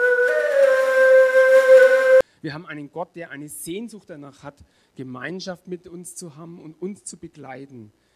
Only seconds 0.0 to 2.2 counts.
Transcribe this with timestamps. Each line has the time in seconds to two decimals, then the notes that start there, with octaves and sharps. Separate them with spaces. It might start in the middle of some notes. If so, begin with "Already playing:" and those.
Already playing: B4
0.28 D#5
0.40 D5
0.52 C#5
0.63 C5
1.78 B4
1.83 C5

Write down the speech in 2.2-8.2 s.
Wir haben einen Gott, der eine Sehnsucht danach hat, Gemeinschaft mit uns zu haben und uns zu begleiten.